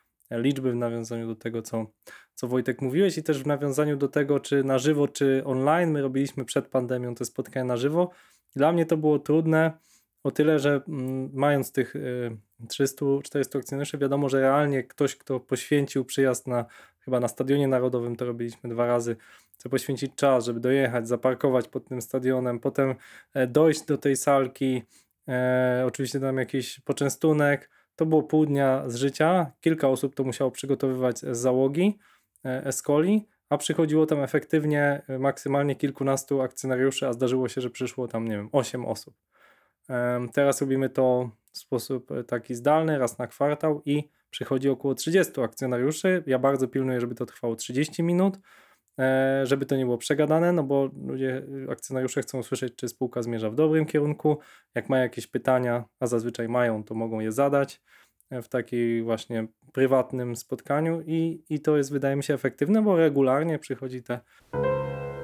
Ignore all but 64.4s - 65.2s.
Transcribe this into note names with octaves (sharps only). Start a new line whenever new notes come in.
C#2 B4
C5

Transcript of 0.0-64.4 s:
liczby w nawiązaniu do tego, co, co Wojtek mówiłeś i też w nawiązaniu do tego, czy na żywo, czy online. My robiliśmy przed pandemią te spotkania na żywo. Dla mnie to było trudne o tyle, że mm, mając tych 300-400 akcjonariuszy, wiadomo, że realnie ktoś, kto poświęcił przyjazd na chyba na Stadionie Narodowym, to robiliśmy dwa razy, chce poświęcić czas, żeby dojechać, zaparkować pod tym stadionem, potem e, dojść do tej salki, e, oczywiście tam jakiś poczęstunek, to było pół dnia z życia. Kilka osób to musiało przygotowywać z załogi e, Escoli, a przychodziło tam efektywnie e, maksymalnie kilkunastu akcjonariuszy, a zdarzyło się, że przyszło tam, nie wiem, 8 osób. Teraz robimy to w sposób e, taki zdalny, raz na kwartał i przychodzi około 30 akcjonariuszy. Ja bardzo pilnuję, żeby to trwało 30 minut, E, żeby to nie było przegadane, no bo ludzie, akcjonariusze chcą usłyszeć, czy spółka zmierza w dobrym kierunku. Jak mają jakieś pytania, a zazwyczaj mają, to mogą je zadać e, w takiej właśnie prywatnym spotkaniu i, i to jest, wydaje mi się, efektywne, bo regularnie przychodzi te